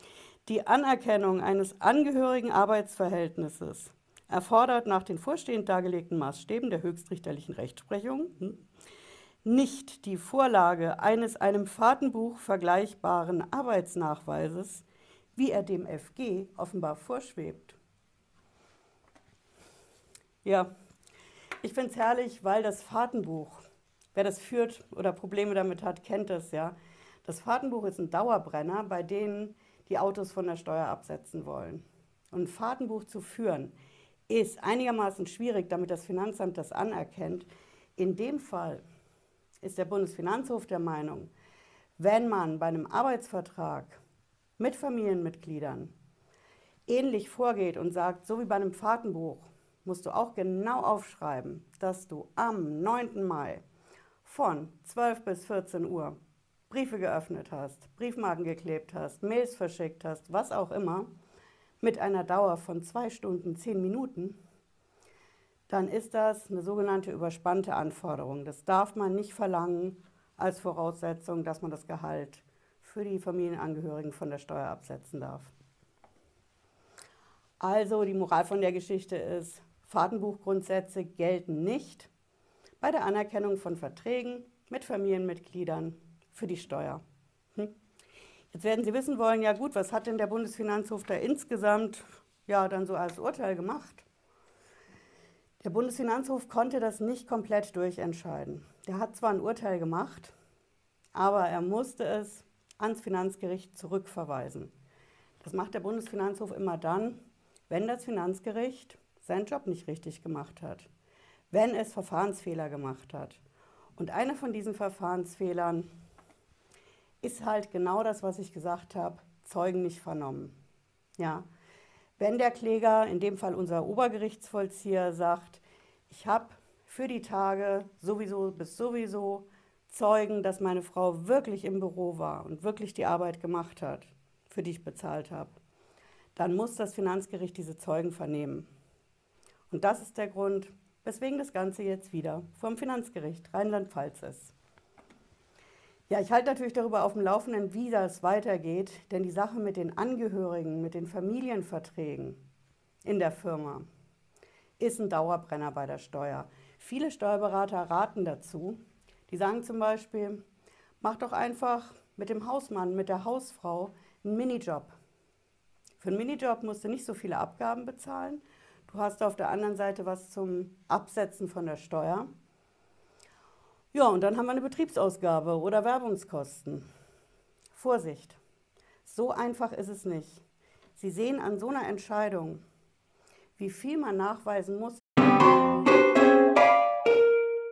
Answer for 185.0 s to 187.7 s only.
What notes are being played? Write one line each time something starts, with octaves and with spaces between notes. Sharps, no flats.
D3 G3 B3 C4
F2 C4 F#4 A5 B5 C6
D4 F#4 G4 B4 C5
C4 C#4 G#4 C5 E5
D5 F5 G#5 B5
A#4